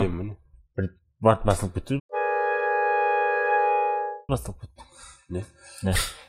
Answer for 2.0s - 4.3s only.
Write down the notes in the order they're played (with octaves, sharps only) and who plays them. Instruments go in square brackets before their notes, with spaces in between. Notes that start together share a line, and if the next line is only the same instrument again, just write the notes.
[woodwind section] G#4 A#4 B4 D5 G#5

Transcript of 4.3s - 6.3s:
басталып кетті. Не?